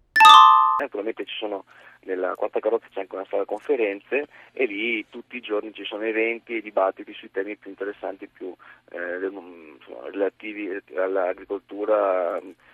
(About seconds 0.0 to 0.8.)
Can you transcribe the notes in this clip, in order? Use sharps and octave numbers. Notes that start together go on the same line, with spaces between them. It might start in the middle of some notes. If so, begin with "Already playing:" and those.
A5 C6 D6 D#6 A6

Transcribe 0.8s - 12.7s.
Naturalmente ci sono nella quarta carrozza c'è anche una sala conferenze e lì tutti i giorni ci sono eventi e dibattiti sui temi più interessanti, più eh, insomma, relativi all'agricoltura mm,